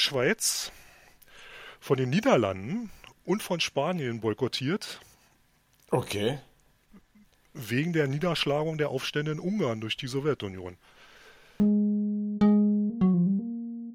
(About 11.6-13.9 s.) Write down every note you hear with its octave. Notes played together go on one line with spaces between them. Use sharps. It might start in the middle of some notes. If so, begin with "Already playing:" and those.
Already playing: G#3
G#3
A#3
F#3
F3
G3
A#3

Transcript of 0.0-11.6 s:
Schweiz, von den Niederlanden und von Spanien boykottiert. Okay. Wegen der Niederschlagung der Aufstände in Ungarn durch die Sowjetunion.